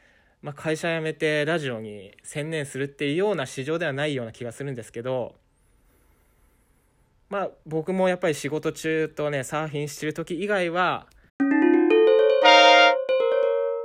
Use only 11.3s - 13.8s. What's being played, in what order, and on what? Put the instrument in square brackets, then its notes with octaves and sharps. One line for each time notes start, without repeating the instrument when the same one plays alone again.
[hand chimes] C#4
D#4
F4
F#4
A4
C5
C#5
C5
[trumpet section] D#4 A#4 F5 [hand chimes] C#5
[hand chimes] C#5
C5
C5
A#4
C#5
A#4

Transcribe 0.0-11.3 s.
まあ、会社辞めてラジオに専念するっていうような市場ではないような気がするんですけど、まあ僕もやっぱり仕事中とね、サーフィンしてる時以外は、